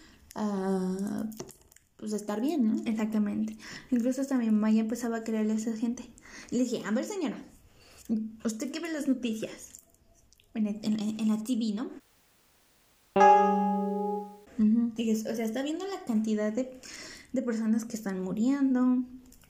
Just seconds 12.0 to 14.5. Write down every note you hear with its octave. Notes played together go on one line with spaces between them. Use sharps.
G3 G#4